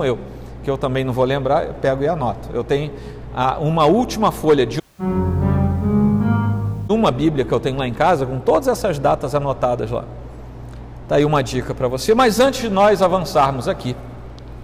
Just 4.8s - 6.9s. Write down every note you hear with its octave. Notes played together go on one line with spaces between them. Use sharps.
G1 F2 C#3 F#3
G3
G#1 G2 G#3
A#3